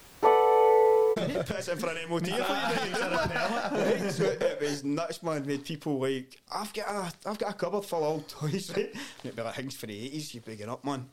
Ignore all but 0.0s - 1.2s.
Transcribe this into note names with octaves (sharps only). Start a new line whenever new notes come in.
A4 B4 D5 F#5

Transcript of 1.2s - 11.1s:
Puts in for an MOT. right? So it was nuts, man. We had people like, I've got a, I've got a cupboard full of old toys, right? And it'd be like things for the 80s, you're bigging up, man.